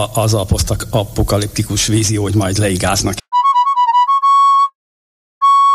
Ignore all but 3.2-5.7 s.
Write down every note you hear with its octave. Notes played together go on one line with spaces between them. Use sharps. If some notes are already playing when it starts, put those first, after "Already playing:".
B5
C#6
B5
C#6
B5
A#5
B5
C#6
C#6
C#6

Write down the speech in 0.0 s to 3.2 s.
a, az a posztapokaliptikus vízió, hogy majd leigáznak